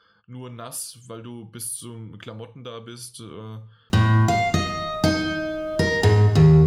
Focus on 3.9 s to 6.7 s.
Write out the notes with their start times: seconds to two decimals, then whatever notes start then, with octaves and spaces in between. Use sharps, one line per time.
3.93 A2
4.28 F5
4.54 D#5
5.04 D#4
5.79 A#4
6.03 G#2
6.35 D#2